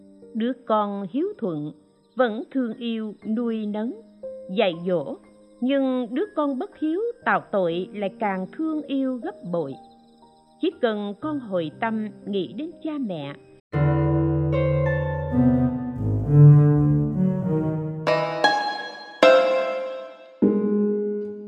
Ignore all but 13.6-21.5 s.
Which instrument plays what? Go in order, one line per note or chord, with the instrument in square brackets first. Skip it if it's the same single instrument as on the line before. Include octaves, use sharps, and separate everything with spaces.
[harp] E2 D3 C7
C5 C#5
A5
[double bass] C3 B3
[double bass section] G#1
D3
D2
F#3
D#3
[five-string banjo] E3 D#5
G#5
C5 E5 F5 G5
[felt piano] G#3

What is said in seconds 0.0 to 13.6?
Đứa con hiếu thuận, vẫn thương yêu, nuôi nấng, dạy dỗ. Nhưng đứa con bất hiếu, tạo tội lại càng thương yêu gấp bội. Chỉ cần con hồi tâm nghĩ đến cha mẹ